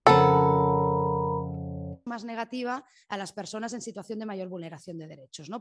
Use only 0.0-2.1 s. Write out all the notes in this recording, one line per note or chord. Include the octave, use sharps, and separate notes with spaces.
F2 C#3 A4 A#4 F#5 A#5 B5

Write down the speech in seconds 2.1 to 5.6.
más negativa a las personas en situación de mayor vulneración de derechos, ¿no?